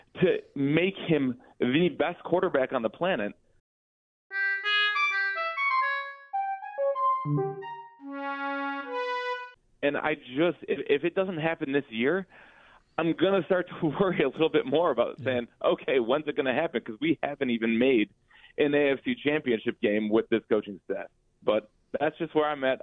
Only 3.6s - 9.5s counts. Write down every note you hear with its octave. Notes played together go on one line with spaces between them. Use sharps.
G4
G#4
D6
G4
E5
C#6
C6
C#5
G5
G#5
C#5
C6
D3
G4
A#5
C#4
B4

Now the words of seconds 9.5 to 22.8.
And I just, if, if it doesn't happen this year, I'm going to start to worry a little bit more about saying, okay, when's it going to happen? Because we haven't even made an AFC championship game with this coaching staff. But that's just where I'm at.